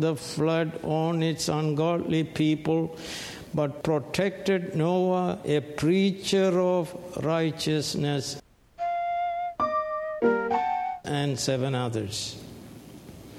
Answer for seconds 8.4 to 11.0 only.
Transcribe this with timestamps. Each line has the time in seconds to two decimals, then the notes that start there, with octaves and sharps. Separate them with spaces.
8.79 F5
9.60 D#5 D6
10.22 G3 A#3 A#4
10.51 F#5 G5 A5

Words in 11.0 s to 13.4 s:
and seven others.